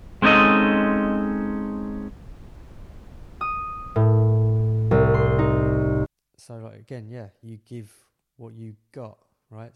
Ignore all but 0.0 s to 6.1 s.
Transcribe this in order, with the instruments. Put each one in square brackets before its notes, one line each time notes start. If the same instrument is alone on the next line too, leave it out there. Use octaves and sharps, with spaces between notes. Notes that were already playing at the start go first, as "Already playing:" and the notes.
[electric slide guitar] G#3 C4 C#4 D#4 A4 D#5
[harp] D#6
A2
C2
C6
D#4